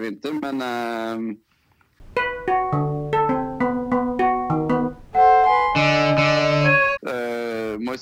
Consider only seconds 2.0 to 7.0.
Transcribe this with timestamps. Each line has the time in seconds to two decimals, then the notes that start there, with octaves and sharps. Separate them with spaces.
2.17 B4
2.48 F#4
2.73 D3
3.13 A4
3.29 C4
3.60 B3
3.92 B3
4.19 F#4
4.50 D#3
4.70 B3
5.15 A4 C5 F#5
5.46 B4 G#5 C6
5.76 D3 D#5
6.18 D3
6.65 C#5 G#6 D#7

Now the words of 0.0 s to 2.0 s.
vinter, men uh,